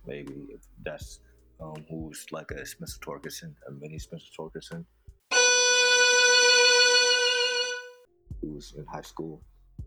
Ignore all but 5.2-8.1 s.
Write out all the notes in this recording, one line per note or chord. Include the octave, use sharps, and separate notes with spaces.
B4 F#6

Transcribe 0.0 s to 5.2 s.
Maybe if that's um, who's like a Spencer Torkelson, a mini Spencer Torkelson,